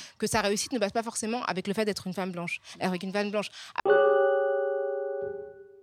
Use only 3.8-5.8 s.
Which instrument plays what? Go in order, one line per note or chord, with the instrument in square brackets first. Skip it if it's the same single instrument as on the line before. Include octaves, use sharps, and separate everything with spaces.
[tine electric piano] G4 G#4 C#5 F#6